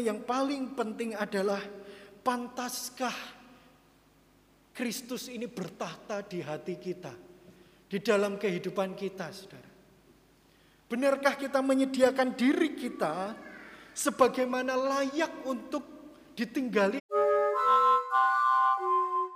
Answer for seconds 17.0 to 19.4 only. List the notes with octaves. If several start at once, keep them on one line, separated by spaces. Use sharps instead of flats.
G#4 D5 D#6
B4 C6 E6
G5 C6 D6 F#6
F#4 C6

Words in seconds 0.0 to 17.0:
yang paling penting adalah, pantaskah Kristus ini bertahta di hati kita, di dalam kehidupan kita, saudara? Benarkah kita menyediakan diri kita sebagaimana layak untuk ditinggali